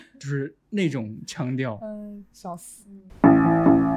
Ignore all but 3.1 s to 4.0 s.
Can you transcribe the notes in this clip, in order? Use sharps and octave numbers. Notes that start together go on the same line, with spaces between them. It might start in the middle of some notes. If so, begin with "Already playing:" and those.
A1
E3
A1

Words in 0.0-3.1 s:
就是那种腔调。嗯，笑死。